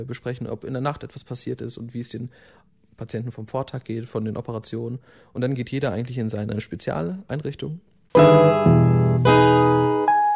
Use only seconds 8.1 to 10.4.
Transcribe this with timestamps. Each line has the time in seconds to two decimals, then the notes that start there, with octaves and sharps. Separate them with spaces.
8.15 G2 D3 D#3 G#4 B4 E5
8.66 E2 B2
9.25 D#4 G#4 B4
10.08 G#5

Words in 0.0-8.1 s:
besprechen, ob in der Nacht etwas passiert ist und wie es den Patienten vom Vortag geht, von den Operationen. Und dann geht jeder eigentlich in seine Spezialeinrichtung.